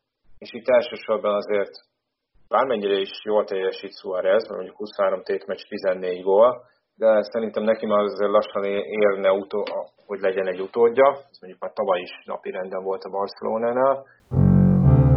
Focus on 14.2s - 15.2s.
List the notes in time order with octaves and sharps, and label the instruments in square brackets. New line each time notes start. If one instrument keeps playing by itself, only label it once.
[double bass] F#1
D2 C3